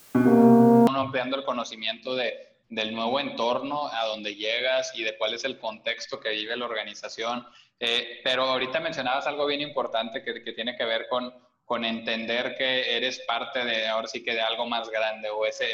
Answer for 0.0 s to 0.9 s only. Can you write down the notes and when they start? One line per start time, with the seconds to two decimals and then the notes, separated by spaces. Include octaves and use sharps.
0.15 B2
0.24 C3 A#3